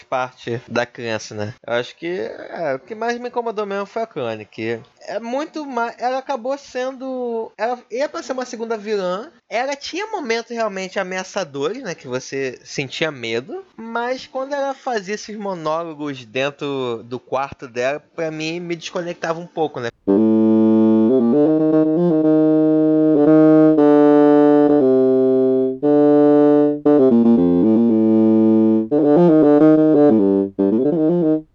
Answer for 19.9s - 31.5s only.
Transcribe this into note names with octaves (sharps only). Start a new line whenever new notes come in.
G2
A2
C3
A#2
D3
D#3
D#3
D#3
D#3
F3
D#3
D#3
D3
D#3
D3
D3
C3
D3
D3
C3
A#2
A#2
F2
A2
A#2
A2
D3
D#3
D3
F3
D#3
D3
D#3
D#3
D3
A2
G2
G2
A2
C3
D3
F3
D#3
F3
D#3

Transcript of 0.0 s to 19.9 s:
parte da criança, né? Eu acho que é, o que mais me incomodou mesmo foi a Crone, que é muito mais. Ela acabou sendo. Ela ia pra ser uma segunda vilã. Ela tinha momentos realmente ameaçadores, né? Que você sentia medo. Mas quando ela fazia esses monólogos dentro do quarto dela, pra mim me desconectava um pouco, né?